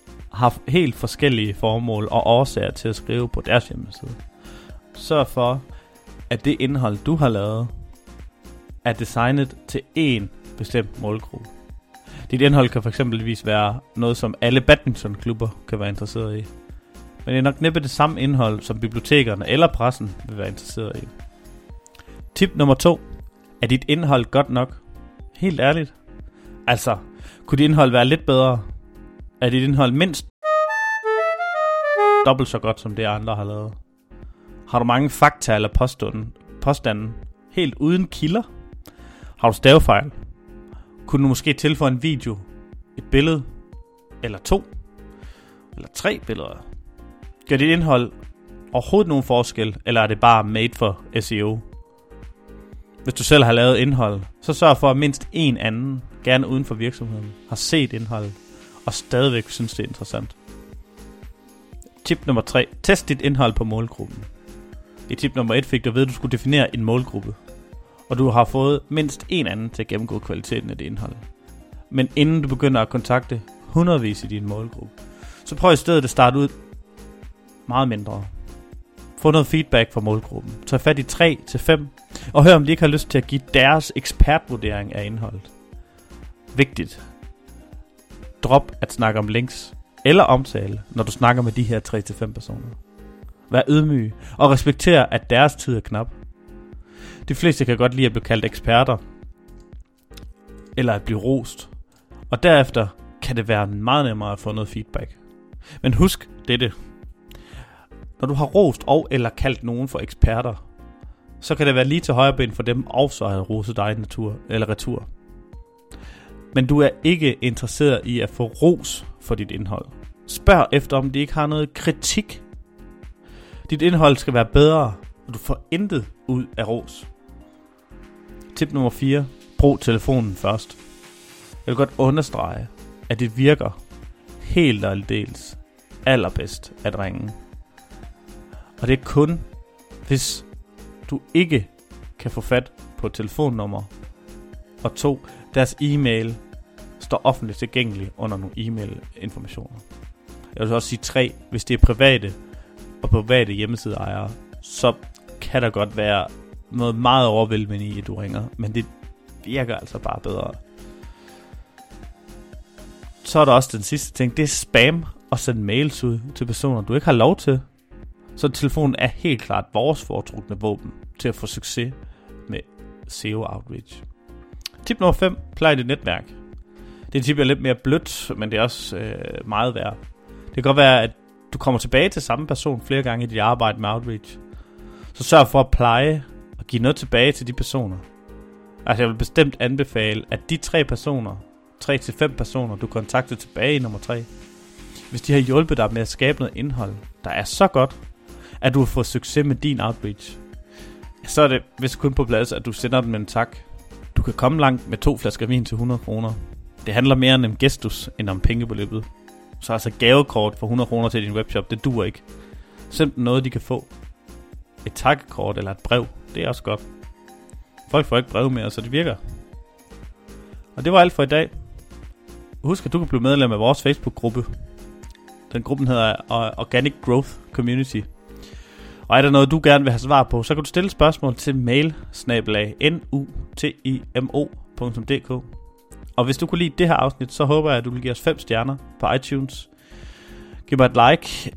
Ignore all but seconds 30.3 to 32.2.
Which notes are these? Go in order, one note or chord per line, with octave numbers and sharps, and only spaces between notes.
D#5
A5
A4
E5
F5
D#5
D5
G#4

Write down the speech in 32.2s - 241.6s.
dobbelt så godt, som det andre har lavet? Har du mange fakta eller påstande, påstande helt uden kilder? Har du stavefejl? Kunne du måske tilføje en video, et billede, eller to, eller tre billeder? Gør dit indhold overhovedet nogen forskel, eller er det bare made for SEO? Hvis du selv har lavet indhold, så sørg for, at mindst en anden, gerne uden for virksomheden, har set indholdet, og stadigvæk synes det er interessant. Tip nummer 3. Test dit indhold på målgruppen. I tip nummer 1 fik du ved, at du skulle definere en målgruppe. Og du har fået mindst en anden til at gennemgå kvaliteten af det indhold. Men inden du begynder at kontakte hundredvis i din målgruppe, så prøv i stedet at starte ud meget mindre. Få noget feedback fra målgruppen. Tag fat i 3 til 5 og hør om de ikke har lyst til at give deres ekspertvurdering af indholdet. Vigtigt. Drop at snakke om links eller omtale, når du snakker med de her 3-5 personer. Vær ydmyg og respekter, at deres tid er knap. De fleste kan godt lide at blive kaldt eksperter, eller at blive rost, og derefter kan det være meget nemmere at få noget feedback. Men husk dette. Når du har rost og eller kaldt nogen for eksperter, så kan det være lige til højre ben for dem også at rose dig natur eller retur. Men du er ikke interesseret i at få ros for dit indhold. Spørg efter, om de ikke har noget kritik. Dit indhold skal være bedre, og du får intet ud af ros. Tip nummer 4. Brug telefonen først. Jeg vil godt understrege, at det virker helt og aldeles allerbedst at ringe. Og det er kun, hvis du ikke kan få fat på et telefonnummer, og to, deres e-mail står offentligt tilgængelig under nogle e-mail-informationer. Jeg vil også sige tre, hvis det er private og private hjemmesideejere, så kan der godt være noget meget overvældende i, at du ringer, men det virker altså bare bedre. Så er der også den sidste ting, det er spam og sende mails ud til personer, du ikke har lov til. Så telefonen er helt klart vores foretrukne våben til at få succes med SEO Outreach. Tip nummer 5. Plej dit netværk. Det tip er lidt mere blødt, men det er også øh, meget værd. Det kan godt være, at du kommer tilbage til samme person flere gange i dit arbejde med outreach. Så sørg for at pleje og give noget tilbage til de personer. Altså jeg vil bestemt anbefale, at de tre personer, tre til fem personer, du kontakter tilbage i nummer tre, hvis de har hjulpet dig med at skabe noget indhold, der er så godt, at du har fået succes med din outreach, så er det vist kun på plads, at du sender dem en tak. Du kan komme langt med to flasker vin til 100 kroner. Det handler mere om gestus, end om pengebeløbet. Så altså gavekort for 100 kroner til din webshop, det duer ikke. Send noget, de kan få. Et takkekort eller et brev, det er også godt. Folk får ikke brev mere, så det virker. Og det var alt for i dag. Husk, at du kan blive medlem af vores Facebook-gruppe. Den gruppen hedder øh, Organic Growth Community. Og er der noget, du gerne vil have svar på, så kan du stille spørgsmål til mail nutimo.dk. Og hvis du kunne lide det her afsnit, så håber jeg, at du vil give os 5 stjerner på iTunes. Giv mig et like,